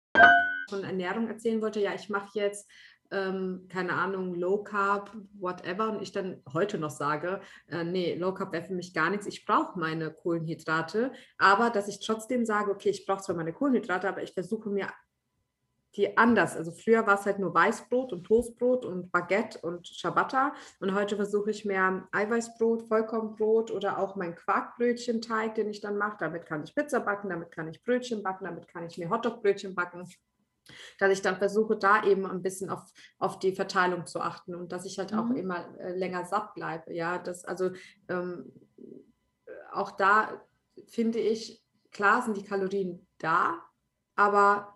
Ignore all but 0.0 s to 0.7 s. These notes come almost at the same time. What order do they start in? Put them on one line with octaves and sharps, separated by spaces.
G6 F5 F#6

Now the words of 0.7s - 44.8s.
von Ernährung erzählen wollte, ja, ich mache jetzt ähm, keine Ahnung, Low Carb, whatever, und ich dann heute noch sage, äh, nee, Low Carb wäre für mich gar nichts, ich brauche meine Kohlenhydrate, aber dass ich trotzdem sage, okay, ich brauche zwar meine Kohlenhydrate, aber ich versuche mir die anders. Also früher war es halt nur Weißbrot und Toastbrot und Baguette und Ciabatta. Und heute versuche ich mehr Eiweißbrot, Vollkornbrot oder auch mein Quarkbrötchenteig, den ich dann mache. Damit kann ich Pizza backen, damit kann ich Brötchen backen, damit kann ich mir Hotdogbrötchen backen dass ich dann versuche, da eben ein bisschen auf, auf die Verteilung zu achten und dass ich halt mhm. auch immer äh, länger satt bleibe. Ja, das also ähm, auch da finde ich, klar sind die Kalorien da, aber